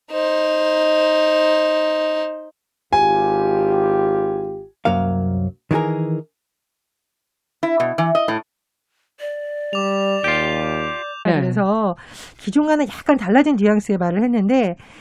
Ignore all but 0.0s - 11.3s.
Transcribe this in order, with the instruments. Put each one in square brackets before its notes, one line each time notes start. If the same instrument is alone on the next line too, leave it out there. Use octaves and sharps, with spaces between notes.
[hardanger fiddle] D#4 C5
[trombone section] G#1 F4 G4 [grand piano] G#5
[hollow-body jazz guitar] C2 F#2 F#3 A#3 F5
D#3 E3 F4 G#4 A#4
[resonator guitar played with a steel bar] E4
B2
E3
D#5
A2
[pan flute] D5
[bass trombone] G3 [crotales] D6 F7
[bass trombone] D#2 [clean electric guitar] F4 G4 [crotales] G6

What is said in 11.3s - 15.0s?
네. 그래서 기존과는 약간 달라진 뉘앙스의 말을 했는데